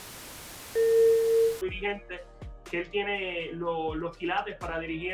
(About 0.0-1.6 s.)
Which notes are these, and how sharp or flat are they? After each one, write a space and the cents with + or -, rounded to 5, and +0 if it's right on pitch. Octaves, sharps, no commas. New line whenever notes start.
A#4 -45